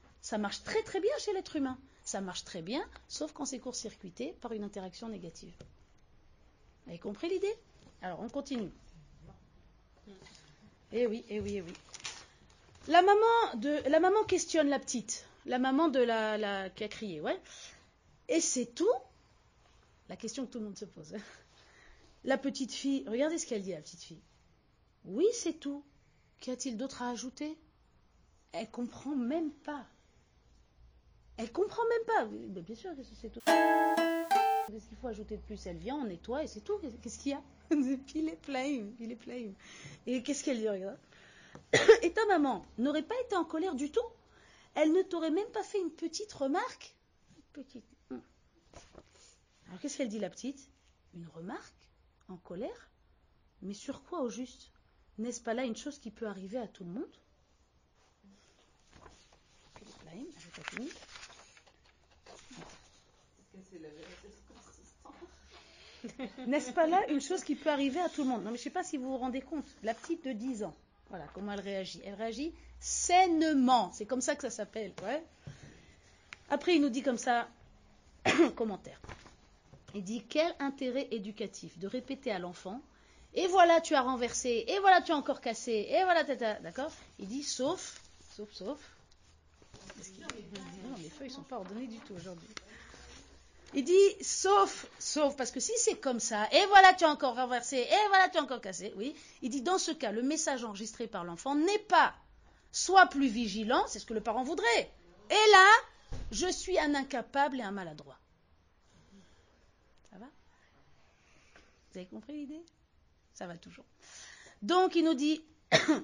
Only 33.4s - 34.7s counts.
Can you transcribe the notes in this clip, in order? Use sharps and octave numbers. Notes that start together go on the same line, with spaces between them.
D#4 E4 A4 G#5
E4
A4 G5